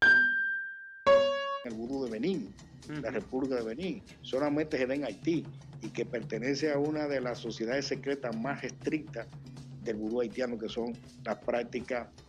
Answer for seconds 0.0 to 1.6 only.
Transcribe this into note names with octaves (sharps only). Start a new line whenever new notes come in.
G6
C#5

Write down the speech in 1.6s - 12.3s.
el vudú de Benín, la República de Benín, solamente se da en Haití y que pertenece a una de las sociedades secretas más estrictas del vudú haitiano, que son las prácticas